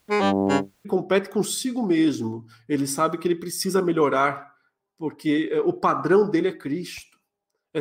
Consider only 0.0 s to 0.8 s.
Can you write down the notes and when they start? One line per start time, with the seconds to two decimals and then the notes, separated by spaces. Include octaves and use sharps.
0.10 G#3
0.21 G2 G3
0.49 C#3